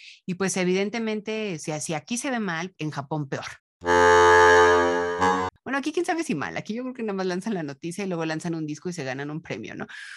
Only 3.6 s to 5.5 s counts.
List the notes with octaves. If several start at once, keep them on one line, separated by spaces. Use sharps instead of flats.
F2
F#2